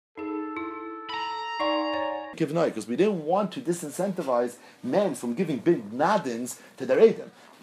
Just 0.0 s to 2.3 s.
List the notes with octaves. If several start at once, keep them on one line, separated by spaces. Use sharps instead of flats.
D#4 G#4 A4
E4
A#5 B5
D#4 D5 F#5 G#5 C6 C#6
C#5 F#5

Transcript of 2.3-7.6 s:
kivnai because we didn't want to disincentivize men from giving big nadins to their Edom